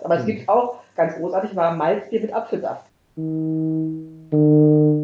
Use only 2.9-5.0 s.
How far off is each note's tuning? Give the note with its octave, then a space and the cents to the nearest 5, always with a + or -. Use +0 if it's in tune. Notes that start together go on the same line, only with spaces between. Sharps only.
D#3 +35
D#3 -45